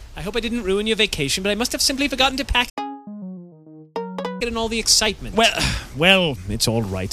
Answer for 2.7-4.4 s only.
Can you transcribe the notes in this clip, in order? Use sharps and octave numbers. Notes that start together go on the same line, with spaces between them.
C#4 G#4
G#3
F#3
F3
D#3
D#3
F#3 A#4
C#5
B4